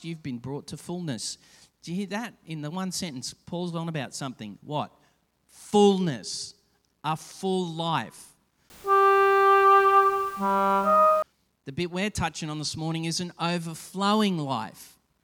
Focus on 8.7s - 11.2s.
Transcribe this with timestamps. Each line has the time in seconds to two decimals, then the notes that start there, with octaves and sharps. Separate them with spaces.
8.87 G4
10.39 G3
10.85 D#5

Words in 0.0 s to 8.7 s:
you've been brought to fullness. Do you hear that? In the one sentence, Paul's on about something. What? Fullness, a full life.